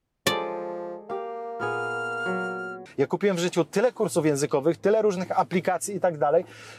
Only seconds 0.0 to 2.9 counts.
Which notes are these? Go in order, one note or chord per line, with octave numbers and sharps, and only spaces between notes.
F3 G#3 G4 A4 D5
A#3 G4 F5
A#2 B3 G#4 F6
F#3